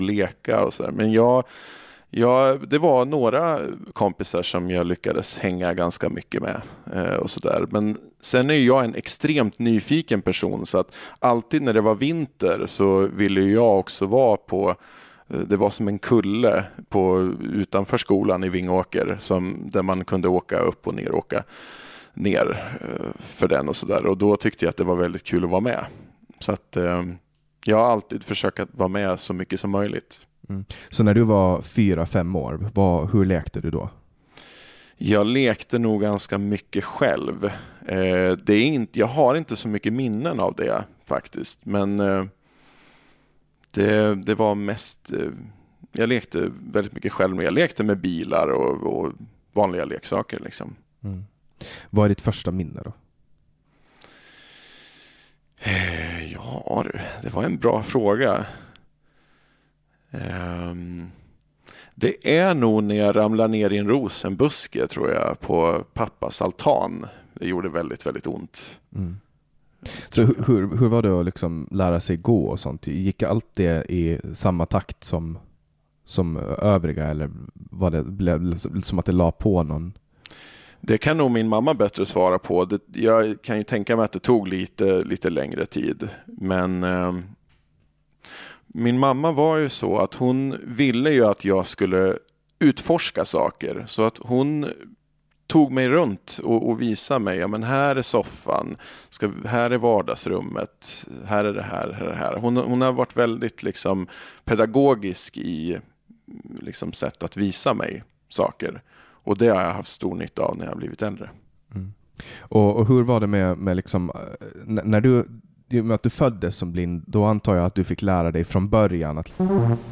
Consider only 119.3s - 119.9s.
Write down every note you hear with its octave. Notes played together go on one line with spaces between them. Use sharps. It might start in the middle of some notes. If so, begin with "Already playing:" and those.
F#3
G3
A#2